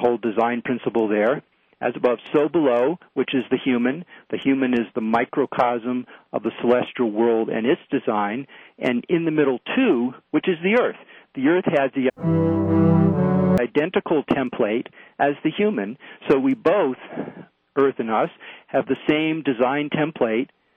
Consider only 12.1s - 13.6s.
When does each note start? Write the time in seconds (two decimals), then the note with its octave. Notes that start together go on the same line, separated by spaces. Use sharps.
12.20 G2 E3
12.68 E3 G3
13.16 F#2 D3 F#3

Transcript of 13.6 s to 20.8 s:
identical template as the human, so we both, earth and us, have the same design template